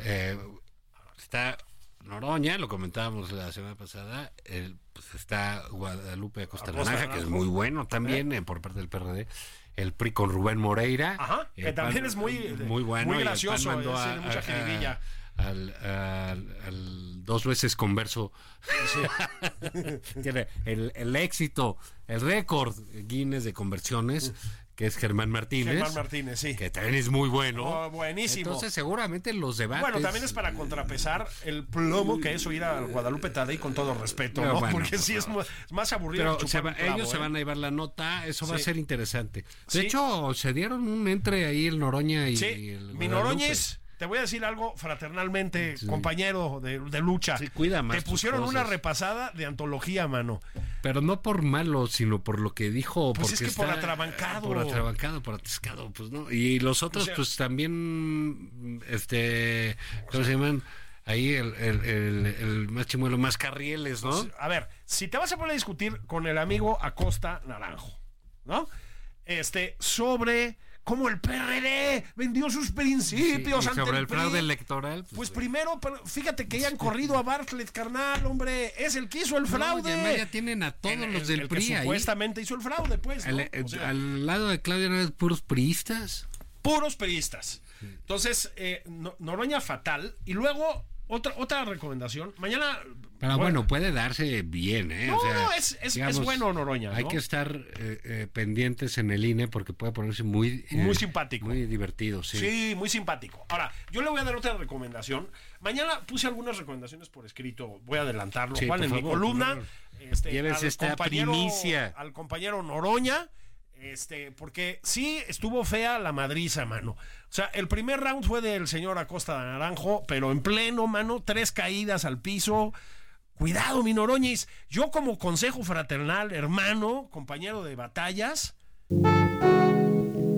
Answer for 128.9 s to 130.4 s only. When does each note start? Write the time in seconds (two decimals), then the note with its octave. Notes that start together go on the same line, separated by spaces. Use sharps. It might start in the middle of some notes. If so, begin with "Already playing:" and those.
Already playing: G2 D3 F3
129.05 A4
129.41 C#3 E3 G#3 F#4
130.15 C#3 E3 G#3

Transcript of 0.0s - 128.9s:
Eh, está Noroña, lo comentábamos la semana pasada, el, pues está Guadalupe Acosta Naranja, que es muy bueno también eh, por parte del PRD, el PRI con Rubén Moreira, Ajá, que también es muy- muy bueno, muy y el PAN gracioso, mandó eh, mucha jiribilla. al, al- al dos veces converso. Tiene el, el éxito, el récord Guinness de conversiones, que es Germán Martínez. Germán Martínez, sí. Que también es muy bueno. Oh, buenísimo. Entonces, seguramente los debates. Bueno, también es para contrapesar el plomo que es oír a Guadalupe Tadei con todo respeto, ¿no? bueno, Porque sí es es más aburrido. Pero que se va- clavo, ellos se ¿eh? van a llevar la nota, eso va a ser interesante. De Sí. hecho, se dieron un entre ahí el Noroña y Sí, el mi Guadalupe. Noroñez, te voy a decir algo fraternalmente, Sí. compañero de, de lucha. Sí, cuida más Te pusieron cosas. una repasada de antología, mano. Pero no por malo, sino por lo que dijo. Pues porque es que por está- atrabancado. Por atrabancado, por atascado, pues no. Y los otros, O sea- pues también, este, ¿cómo se llaman? Ahí el, el, el, el más chimuelo, más carrieles, ¿no? A ver, si te vas a poner a discutir con el amigo Acosta Naranjo, ¿no? Este, sobre cómo el PRD vendió sus Sí, principios y ante sobre el PRI. fraude electoral. Pues bueno. primero, pero fíjate que ya han corrido a Bartlett, carnal, hombre. Es el que hizo el fraude. ya tienen a todos El- los el- del el que PRI ahí. Supuestamente hizo el fraude, pues. ¿no? Al, O sea, al lado de Claudia no es puros priistas. puros periodistas. Entonces, eh, No- Noroña fatal. Y luego otra, otra recomendación. Mañana. Pero bueno, puede darse bien, ¿eh? No, O sea, no, es- es- es bueno Noroña, Hay ¿no? que estar eh, eh, pendientes en el INE porque puede ponerse muy... eh, Muy simpático. Muy divertido, sí. Sí. muy simpático. Ahora, yo le voy a dar otra recomendación. Mañana puse algunas recomendaciones por escrito. Voy a adelantarlo, Sí, Juan, en mi columna. Este, Lleves esta primicia. Al compañero Noroña. Este, porque sí estuvo fea la madriza, mano. O sea, el primer round fue del señor Acosta de Naranjo, pero en pleno, mano, tres caídas al piso. Cuidado, mi Noroñis. Yo como consejo fraternal, hermano, compañero de batallas,